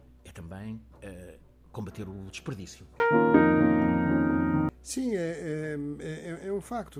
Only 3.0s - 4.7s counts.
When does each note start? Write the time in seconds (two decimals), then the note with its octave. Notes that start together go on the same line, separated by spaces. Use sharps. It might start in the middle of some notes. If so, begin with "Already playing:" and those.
Already playing: A#4
3.10 D#3 A#3 C#4 F4
3.34 F2 D#4
3.58 D#3 A#3 C#4 F4
3.81 F2
4.06 D#3 A#3 C#4 F4
4.30 F2
4.54 D#3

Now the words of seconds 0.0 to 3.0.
é também uh, combater o desperdício.